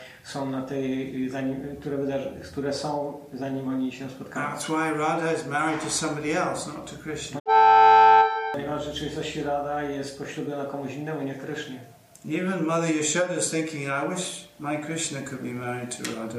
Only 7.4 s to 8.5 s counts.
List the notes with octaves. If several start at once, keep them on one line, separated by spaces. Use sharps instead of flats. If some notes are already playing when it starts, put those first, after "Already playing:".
A4 G5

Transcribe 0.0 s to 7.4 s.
są na tej, zanim, które, które są zanim oni się spotkają. That's why Radha is married to somebody else, not to Krishna.